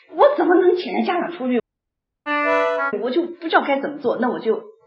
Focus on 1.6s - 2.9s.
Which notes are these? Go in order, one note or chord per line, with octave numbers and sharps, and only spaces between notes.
D4
B4 E5
C#4